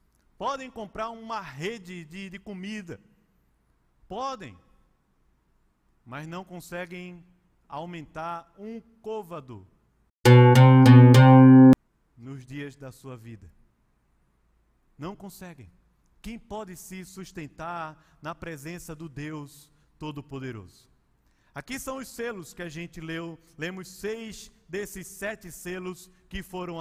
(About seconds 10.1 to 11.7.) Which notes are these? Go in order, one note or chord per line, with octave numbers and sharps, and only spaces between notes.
B2
C3
B2
C3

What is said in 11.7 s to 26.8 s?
nos dias da sua vida. Não conseguem. Quem pode se sustentar na presença do Deus Todo-Poderoso? Aqui são os selos que a gente leu, lemos seis desses sete selos que foram